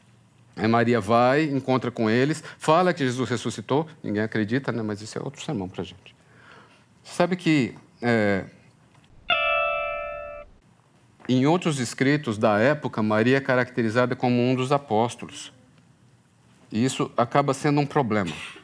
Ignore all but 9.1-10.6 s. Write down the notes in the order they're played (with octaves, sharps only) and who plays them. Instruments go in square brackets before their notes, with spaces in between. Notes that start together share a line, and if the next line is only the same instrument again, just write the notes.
[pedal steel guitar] D5 E5 F5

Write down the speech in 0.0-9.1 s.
Aí Maria vai, encontra com eles, fala que Jesus ressuscitou. Ninguém acredita, né? mas isso é outro sermão para a gente. Sabe que é,